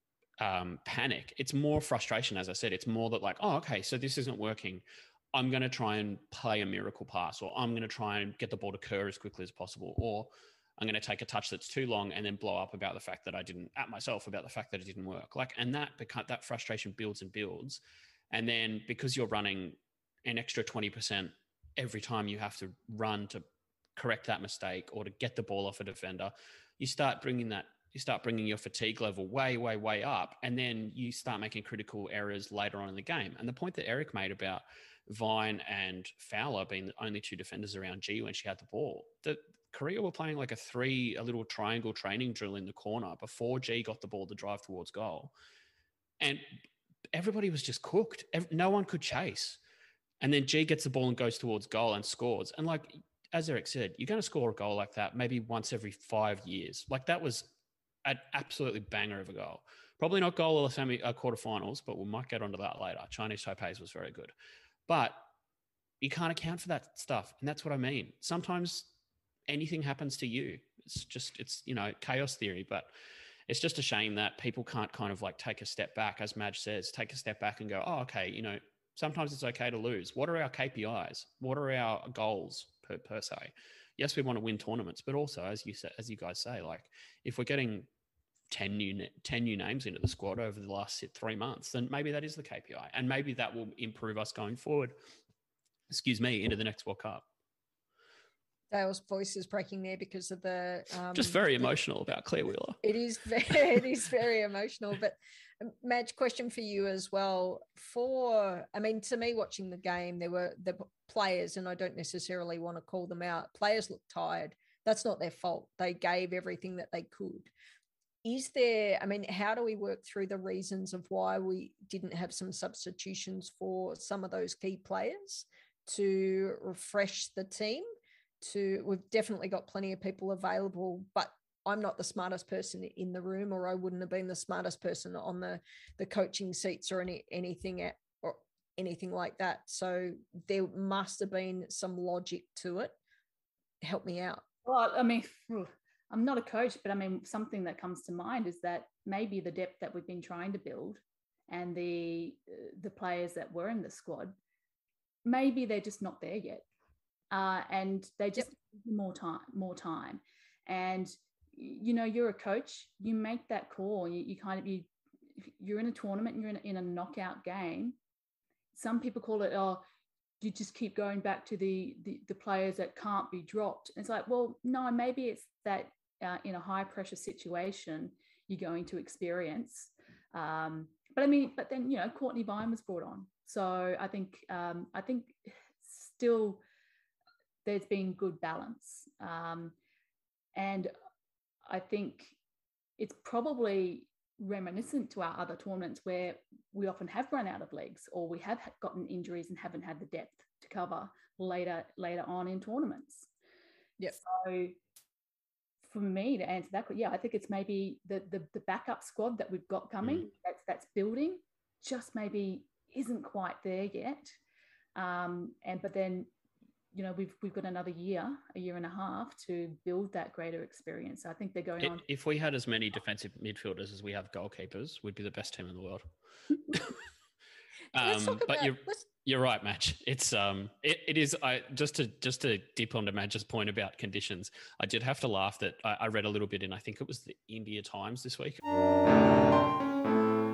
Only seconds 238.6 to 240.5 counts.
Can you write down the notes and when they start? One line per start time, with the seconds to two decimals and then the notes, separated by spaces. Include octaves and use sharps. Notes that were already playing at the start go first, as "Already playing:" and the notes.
238.64 F#2 D4 A#5
239.05 D2 A2 C3
239.52 G5 C6
239.80 C#4
240.04 A2 C4 E4 A4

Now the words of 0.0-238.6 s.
um, panic. It's more frustration as i said. It's more that like oh okay so this isn't working. I'm going to try and play a miracle pass or i'm going to try and get the ball to Kerr as quickly as possible or I'm going to take a touch that's too long and then blow up about the fact that I didn't at myself about the fact that it didn't work. Like, and that because that frustration builds and builds, and then because you're running an extra twenty percent every time you have to run to correct that mistake or to get the ball off a defender, you start bringing that you start bringing your fatigue level way, way, way up, and then you start making critical errors later on in the game. And the point that Eric made about Vine and Fowler being the only two defenders around Ji when she had the ball, that Korea were playing like a three, a little triangle training drill in the corner before Ji got the ball to drive towards goal. And everybody was just cooked. No one could chase. And then Ji gets the ball and goes towards goal and scores. And like, as Eric said, you're going to score a goal like that maybe once every five years. Like that was an absolutely banger of a goal. Probably not goal of the semi uh, quarterfinals, but we might get onto that later. Chinese Taipei's was very good. But you can't account for that stuff. And that's what I mean. Sometimes anything happens to you. It's just, it's, you know, chaos theory. But it's just a shame that people can't kind of like take a step back, as Madge says, take a step back and go, oh, okay, you know, sometimes it's okay to lose. What are our KPIs? What are our goals per, per se? Yes, we want to win tournaments, but also, as you say, as you guys say, like if we're getting 10 new 10 new names into the squad over the last three months, then maybe that is the KPI. And maybe that will improve us going forward, excuse me, into the next World Cup. Dale's voice is breaking there because of the um, just very emotional about Clare Wheeler. It is very, it is very emotional. But um, Madge, question for you as well. For I mean, to me, watching the game, there were the players, and I don't necessarily want to call them out. Players looked tired. That's not their fault. They gave everything that they could. Is there, I mean, how do we work through the reasons of why we didn't have some substitutions for some of those key players to refresh the team? To we've definitely got plenty of people available but i'm not the smartest person in the room or i wouldn't have been the smartest person on the the coaching seats or any anything at or anything like that. So there must have been some logic to it. Help me out. Well i mean i'm not a coach but i mean something that comes to mind is that maybe the depth that we've been trying to build and the the players that were in the squad maybe they're just not there yet uh, and they just yep. more time, more time. And you know, you're a coach, you make that call. You, you kind of you you're in a tournament, you're in, in a knockout game. Some people call it, oh, you just keep going back to the, the, the players that can't be dropped. And it's like, well, no, maybe it's that uh, in a high pressure situation you're going to experience. Um, but I mean, but then you know, Cortnie Vine was brought on, so I think um, I think still there's been good balance. Um, and I think it's probably reminiscent to our other tournaments where we often have run out of legs or we have gotten injuries and haven't had the depth to cover later later on in tournaments. Yeah. So for me to answer that, yeah, I think it's maybe the, the the, backup squad that we've got coming mm. that's that's building just maybe isn't quite there yet. Um, and but then you know we've we've got another year, a year and a half to build that greater experience. I think they're going on. If we had as many defensive midfielders as we have goalkeepers, we'd be the best team in the world. um, but you're you're right, Madge. It's um it, it is I just to just to dip onto Madge's point about conditions. I did have to laugh that I, I read a little bit in I think it was the India Times this week.